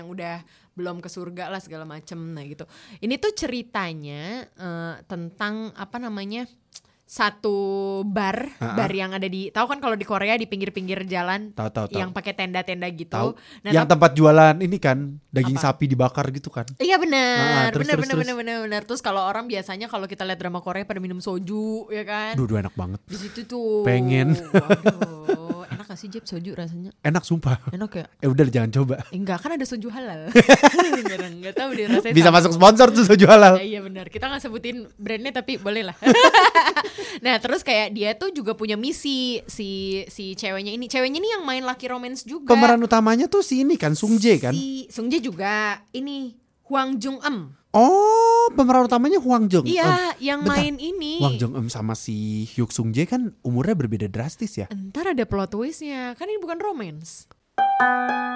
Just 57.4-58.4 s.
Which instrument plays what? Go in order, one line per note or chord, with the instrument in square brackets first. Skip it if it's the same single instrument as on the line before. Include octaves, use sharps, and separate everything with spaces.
[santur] G5
B3
G#5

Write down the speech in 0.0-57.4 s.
yang udah belum ke surga lah segala macem nah gitu. Ini tuh ceritanya eh, tentang apa namanya satu bar bar yang ada di tahu kan kalau di Korea di pinggir-pinggir jalan Tahu, tahu, tahu. yang pakai tenda-tenda gitu. Tahu? Nah, Yang tempat jualan ini kan Daging Apa? sapi dibakar gitu kan Iya benar, terus, benar benar benar benar benar. Terus kalau orang biasanya kalau kita lihat drama Korea pada minum soju ya kan. Dua-dua enak banget Di situ tuh. Pengen. Waduh, enak gak sih Jeb soju rasanya? Enak sumpah Enak ya? Eh udah jangan coba Eh, enggak kan ada soju halal. enggak, enggak tahu deh rasanya. Bisa sama. masuk sponsor tuh soju halal Ya, iya benar. Kita nggak sebutin brandnya tapi boleh lah. nah terus kayak dia tuh juga punya misi si si ceweknya ini. Ceweknya ini yang main Lucky Romance juga. Pemeran utamanya tuh si ini kan Sung Jae kan Si Sung Jae juga ini Hwang Jung Em. Oh, pemeran utamanya Hwang Jung. Iya, yang bentar. main ini. Hwang Jung Em sama si Hyuk Sung Jae kan umurnya berbeda drastis ya. Ntar ada plot twistnya, kan ini bukan romance.